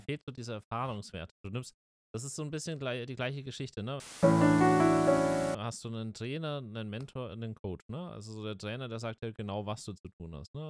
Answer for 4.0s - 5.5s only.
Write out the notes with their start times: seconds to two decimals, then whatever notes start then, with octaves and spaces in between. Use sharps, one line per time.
4.23 A2 E3 C#4
4.41 D4
4.61 F#4
4.80 E4
5.07 C#4